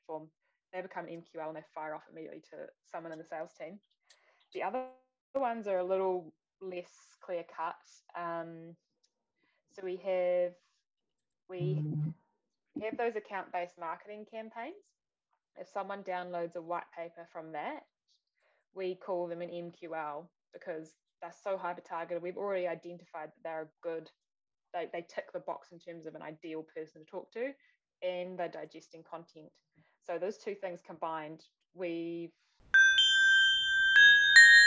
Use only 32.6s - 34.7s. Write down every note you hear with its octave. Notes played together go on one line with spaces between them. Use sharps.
G6
G7
G#6
A#6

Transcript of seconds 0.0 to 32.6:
form. They become MQL and they fire off immediately to someone in the sales team. The other ones are a little less clear cut. Um, so we have we have those account based marketing campaigns. If someone downloads a white paper from that, we call them an MQL because they're so hyper targeted. We've already identified that they're a good they, they tick the box in terms of an ideal person to talk to and they're digesting content. So those two things combined, we've